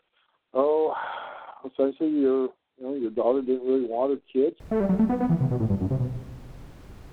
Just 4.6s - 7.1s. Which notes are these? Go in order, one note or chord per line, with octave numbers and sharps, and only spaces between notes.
A3
G3
F#3
A3
B3
B3
E3
C3
B2
A2
G2
F#2
C3
B2